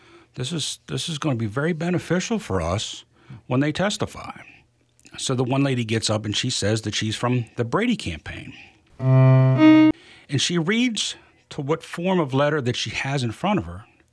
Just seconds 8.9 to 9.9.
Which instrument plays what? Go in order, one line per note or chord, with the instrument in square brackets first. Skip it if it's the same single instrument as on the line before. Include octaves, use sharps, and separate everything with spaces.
[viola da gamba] C3
D#4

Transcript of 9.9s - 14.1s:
And she reads to what form of letter that she has in front of her